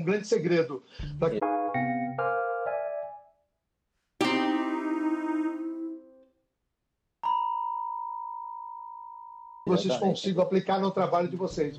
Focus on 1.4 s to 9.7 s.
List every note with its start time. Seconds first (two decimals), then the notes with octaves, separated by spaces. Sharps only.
1.41 D#4 G#4 B4 F5 G#5 C#6
1.74 C3 B3 F5 G5 A#6 C#7
2.18 A#4 C5 F5 G#5 D6 F6
2.66 D5 E5 G#5
4.21 C4 D#4 E4 G4
7.23 A#5 B5